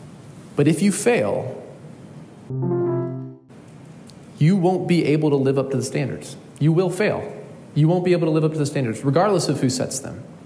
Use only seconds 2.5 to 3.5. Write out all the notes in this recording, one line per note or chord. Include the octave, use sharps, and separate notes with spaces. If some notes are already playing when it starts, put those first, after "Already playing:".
Already playing: C3
F3
F4
C3
E4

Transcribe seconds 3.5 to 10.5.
you won't be able to live up to the standards. You will fail. You won't be able to live up to the standards, regardless of who sets them.